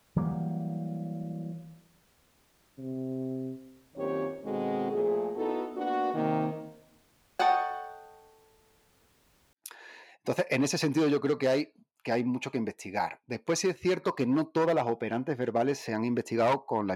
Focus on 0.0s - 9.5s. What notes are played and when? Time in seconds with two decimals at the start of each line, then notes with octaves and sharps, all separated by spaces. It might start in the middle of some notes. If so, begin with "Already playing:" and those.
0.16 E3 F#3 G3 A#3
2.78 C3
3.96 F#2 A#2 D#3 C4 G4 C#5
4.45 B2 D#3 G#3 C4 F#4 A4
4.91 A#2 F3 A3 G#4
5.35 B3 D#4 E4 F#4 A4
5.76 A#3 B3 D4 F#4
6.14 C3 D#3 A#3
7.39 A4 C#5 D#5 F#5 G5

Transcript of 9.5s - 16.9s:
Entonces, en ese sentido yo creo que hay, que hay mucho que investigar. Después sí es cierto que no todas las operantes verbales se han investigado con la